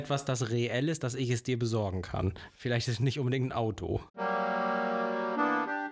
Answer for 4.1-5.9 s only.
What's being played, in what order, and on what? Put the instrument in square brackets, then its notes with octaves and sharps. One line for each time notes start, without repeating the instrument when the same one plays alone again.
[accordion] F#3 G3 A#3
E3 A#3 B3 D4
D4 G4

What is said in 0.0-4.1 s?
etwas, das reell ist, dass ich es dir besorgen kann. Vielleicht ist es nicht unbedingt ein Auto.